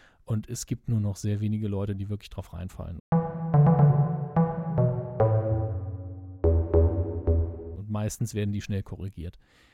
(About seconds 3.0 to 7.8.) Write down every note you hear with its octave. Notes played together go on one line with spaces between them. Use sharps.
E3
D3
E3
D3
B2
C#3
D3
E3
F#3
C#3
B2
A2
E2
F#2
E2
E2
F#2
E2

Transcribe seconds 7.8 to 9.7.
Und meistens werden die schnell korrigiert.